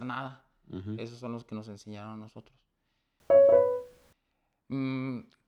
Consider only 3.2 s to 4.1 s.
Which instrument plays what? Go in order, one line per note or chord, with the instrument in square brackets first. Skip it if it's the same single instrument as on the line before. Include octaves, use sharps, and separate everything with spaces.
[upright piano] C#5
C#5
B4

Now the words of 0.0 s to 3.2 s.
nada. Esos son los que nos enseñaron a nosotros.